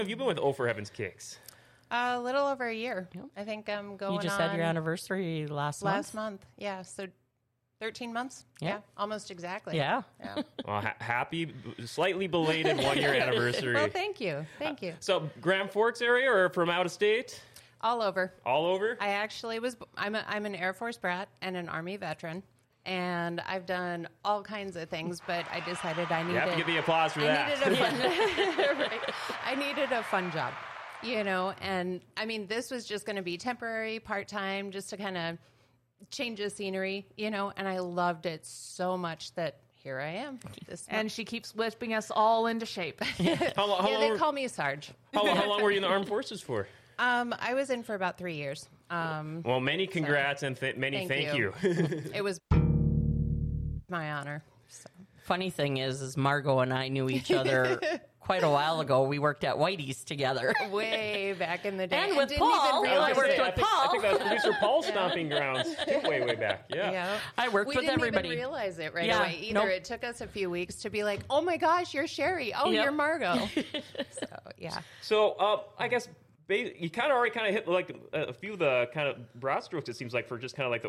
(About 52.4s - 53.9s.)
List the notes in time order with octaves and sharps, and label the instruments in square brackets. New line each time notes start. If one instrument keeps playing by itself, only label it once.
[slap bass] D1 D2 D#3 E3